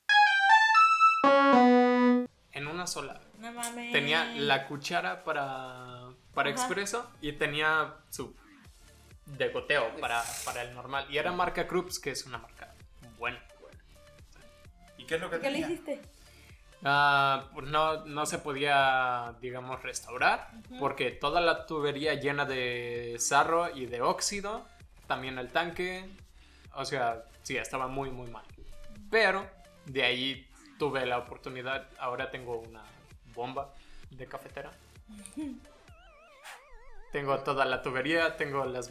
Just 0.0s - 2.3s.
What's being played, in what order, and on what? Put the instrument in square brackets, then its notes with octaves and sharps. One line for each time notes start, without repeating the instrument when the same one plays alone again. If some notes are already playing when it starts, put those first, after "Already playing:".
[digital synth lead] G#5
G5
A5
E6
C#4
B3